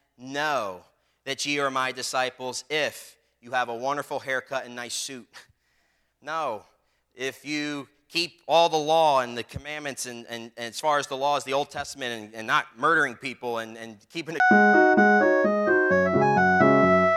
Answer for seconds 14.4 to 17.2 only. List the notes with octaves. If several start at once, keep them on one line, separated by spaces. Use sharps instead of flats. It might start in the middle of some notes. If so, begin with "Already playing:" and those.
Already playing: F#5
G#3
D#4 F#4
G#3 F#5
D#4 F#4 C#5
G#3 D#5
D#4 F#4 C5
F#2 C#5
E5
C#3 G#3 C#4 F#4
G#5
F#2 F#5
C#3 G#3 C#4 F#4 E5
F#2